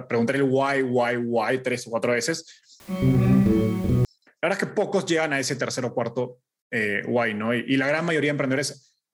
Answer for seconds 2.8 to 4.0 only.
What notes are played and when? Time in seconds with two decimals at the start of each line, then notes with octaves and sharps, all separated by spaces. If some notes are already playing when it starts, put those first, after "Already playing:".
2.88 F#3
3.02 C3
3.15 B2 G3
3.28 C3
3.45 A2 F#3
3.84 A2
3.89 B2